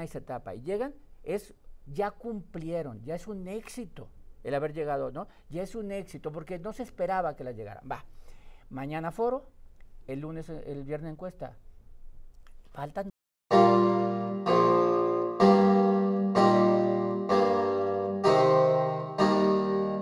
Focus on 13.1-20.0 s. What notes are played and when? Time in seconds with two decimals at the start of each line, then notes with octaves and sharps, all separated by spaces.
13.51 A#2 G3 A#3 F4
14.46 A#1 A#2 F3
15.40 G2 G3 A#3 G4
16.35 A#2 G3 D#4 G4
17.29 G2 G3 A#3
18.24 C3 D#3 C4 D#4 G4
19.19 D#2 D#3 G3 D#4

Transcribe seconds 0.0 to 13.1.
esa etapa y llegan, es ya cumplieron, ya es un éxito el haber llegado, ¿no? Ya es un éxito porque no se esperaba que la llegaran. Va, mañana foro, el lunes, eh, el viernes encuesta. Faltan